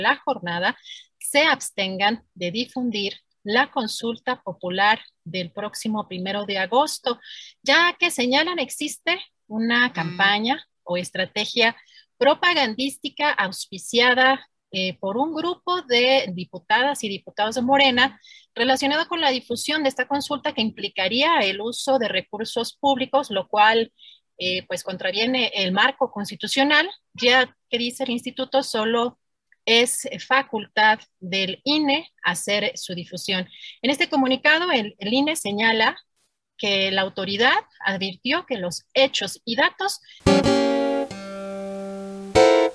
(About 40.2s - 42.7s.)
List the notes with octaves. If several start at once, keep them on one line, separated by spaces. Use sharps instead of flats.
A2 F3 G3 B3 C#4 G4
A#3 C#4 G4
G3
E4 F4 A4 A#4 C5 F#5